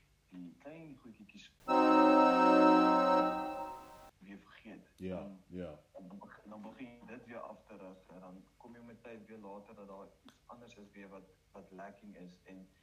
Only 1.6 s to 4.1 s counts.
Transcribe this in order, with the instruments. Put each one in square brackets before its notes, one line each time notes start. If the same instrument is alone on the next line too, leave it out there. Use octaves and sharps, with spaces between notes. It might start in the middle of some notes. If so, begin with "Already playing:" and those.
[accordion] F#3 C4 D#4 E6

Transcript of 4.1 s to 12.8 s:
weer vergeet. Ja. Dan, Ja. dan dan begin dit weer af te rig en dan kom jy met tyd weer later dat daar iets anders is weer wat wat lacking is en